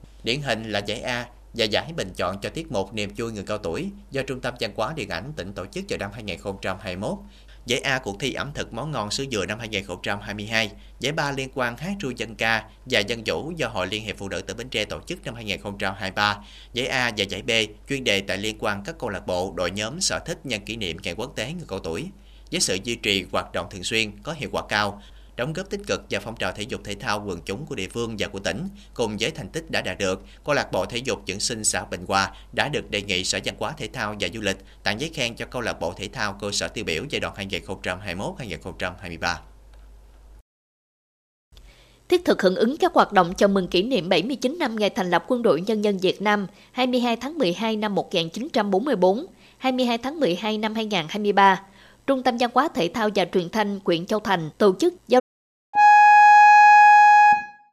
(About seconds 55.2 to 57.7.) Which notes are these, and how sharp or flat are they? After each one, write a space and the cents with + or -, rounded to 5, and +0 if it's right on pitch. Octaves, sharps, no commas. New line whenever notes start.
G#5 +5